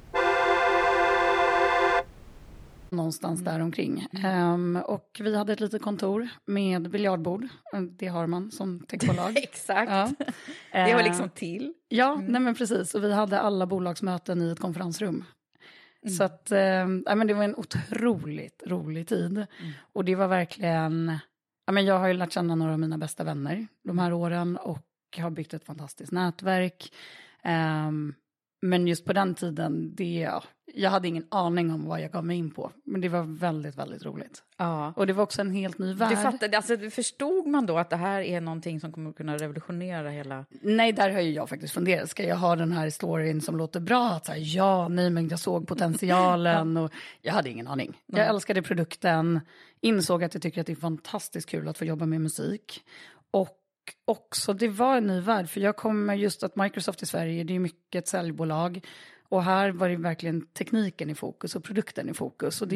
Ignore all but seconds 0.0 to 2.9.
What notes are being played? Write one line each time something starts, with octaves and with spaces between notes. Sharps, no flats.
F4 G4 B4 C5 F5 A5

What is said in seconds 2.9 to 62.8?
någonstans mm. där omkring. Um, och vi hade ett litet kontor med biljardbord. Det har man som techbolag. Exakt. Ja. det var liksom till. Ja, mm. nej men precis. Och vi hade alla bolagsmöten i ett konferensrum. Mm. Så att, äh, men det var en otroligt rolig tid. Mm. Och det var verkligen, ja, men jag har ju lärt känna några av mina bästa vänner de här åren och har byggt ett fantastiskt nätverk. Um, men just på den tiden, det, ja, jag hade ingen aning om vad jag gav mig in på. Men det var väldigt, väldigt roligt. Ja. Och det var också en helt ny värld. Du fattade, alltså, förstod man då att det här är någonting som kommer kunna revolutionera hela... Nej, där har ju jag faktiskt funderat. Ska jag ha den här storyn som låter bra? Att så här, ja, nej, men jag såg potentialen. och jag hade ingen aning. Jag älskade produkten, insåg att jag tycker att det är fantastiskt kul att få jobba med musik. Också, det var en ny värld, för jag kommer just att Microsoft i Sverige, det är mycket ett säljbolag. Och här var det verkligen tekniken i fokus och produkten i fokus. Och det